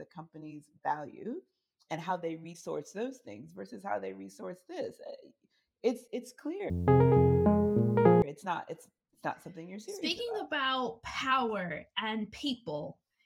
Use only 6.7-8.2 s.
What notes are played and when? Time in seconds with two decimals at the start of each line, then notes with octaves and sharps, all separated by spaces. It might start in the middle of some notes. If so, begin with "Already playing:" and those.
Already playing: F2
6.88 C3 G#4
7.00 A#4
7.12 F2 G#4
7.46 G#3
7.76 A#2
7.97 A#4
8.05 F3 G#4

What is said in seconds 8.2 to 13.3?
It's not. It's it's not something you're serious Speaking about. about power and people